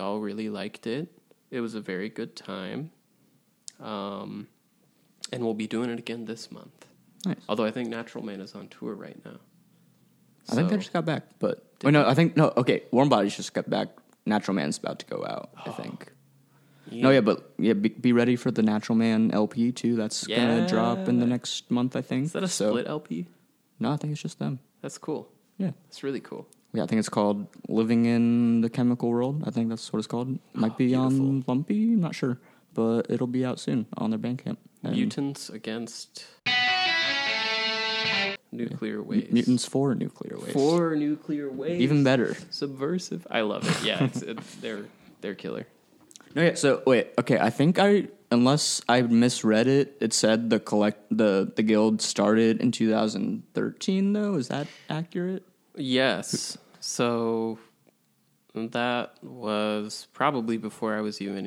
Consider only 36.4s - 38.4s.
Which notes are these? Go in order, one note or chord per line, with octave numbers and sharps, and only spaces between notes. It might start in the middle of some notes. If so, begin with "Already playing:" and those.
B3
F#4
E4
B3
C#4
A3
A3
G3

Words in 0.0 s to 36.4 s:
all really liked it. It was a very good time, um, and we'll be doing it again this month. Nice. Although I think Natural Man is on tour right now. I think they just got back, but wait, no, I think no. Okay, Warm Bodies just got back. Natural Man's about to go out. I think. No, oh, yeah, but yeah, be, be ready for the Natural Man LP too. That's gonna drop in the next month, I think. Is that a So- split LP? No, I think it's just them. That's cool. Yeah, That's really cool. yeah. I think it's called "Living in the Chemical World." I think that's what it's called. Oh, Might Oh, be on beautiful. Lumpy. I'm not sure, but it'll be out soon on their Bandcamp. And Mutants against